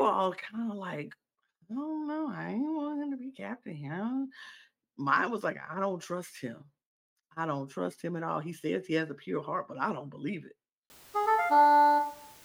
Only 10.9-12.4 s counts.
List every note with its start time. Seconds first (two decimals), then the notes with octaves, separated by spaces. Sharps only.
11.15 G#4
11.27 A4
11.38 F5
11.50 D4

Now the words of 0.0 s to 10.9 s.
were all kind of like, I don't know, I ain't want him to be captain. Him. Mai was like, I don't trust him. I don't trust him at all. He says he has a pure heart, but I don't believe it.